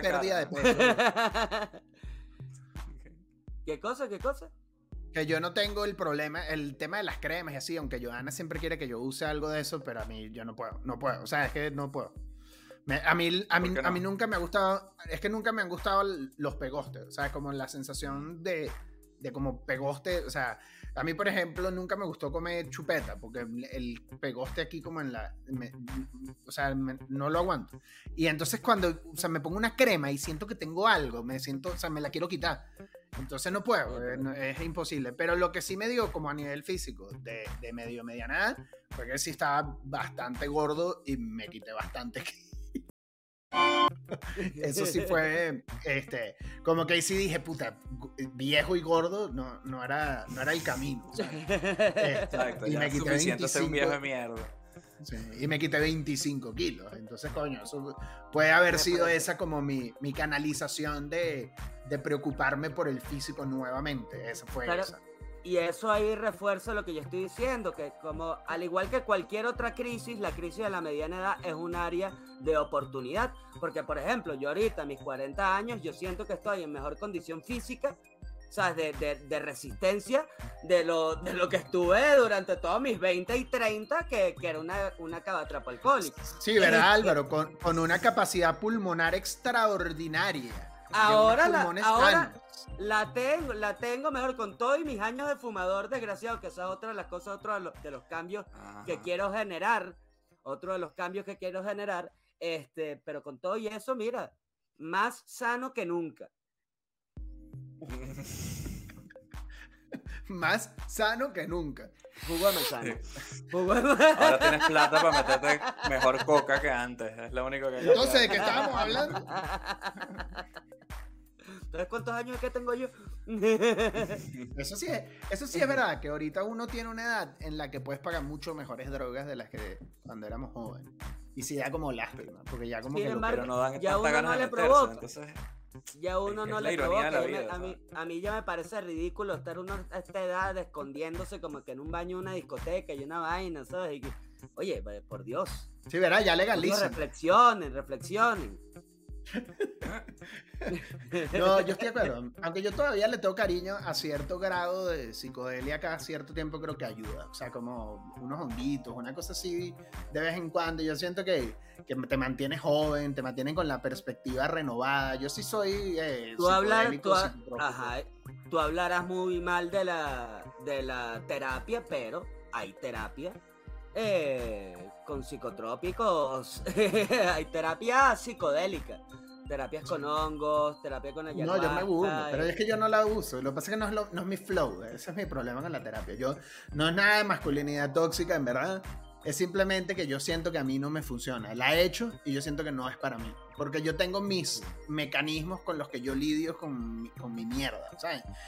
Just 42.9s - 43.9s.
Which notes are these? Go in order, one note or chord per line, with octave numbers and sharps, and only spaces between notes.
C4 D4 F4 F#5 C6 D6